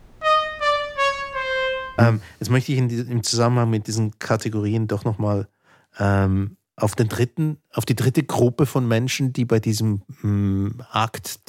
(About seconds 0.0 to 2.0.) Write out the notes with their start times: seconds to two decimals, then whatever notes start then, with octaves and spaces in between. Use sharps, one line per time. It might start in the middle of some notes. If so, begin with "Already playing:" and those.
0.23 D#5
0.61 D5
0.98 C#5
1.35 C5